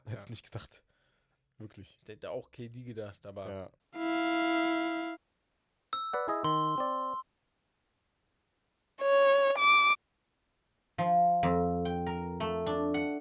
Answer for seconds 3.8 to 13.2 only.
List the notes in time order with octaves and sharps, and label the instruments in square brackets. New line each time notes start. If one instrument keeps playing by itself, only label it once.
[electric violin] E4 F5
[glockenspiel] E6
[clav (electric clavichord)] B4 D5 F#5
E4 G#4 D#5
[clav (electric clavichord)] D#3 [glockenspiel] C6 G7
[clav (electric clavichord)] C4 D5
[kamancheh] C#5
D6
[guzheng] F3
F2
G5
A#4
A3
D4
F#5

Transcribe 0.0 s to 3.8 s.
Hätte Ja. ich nicht gedacht. Wirklich. Ich hätte auch KD gedacht, aber Ja.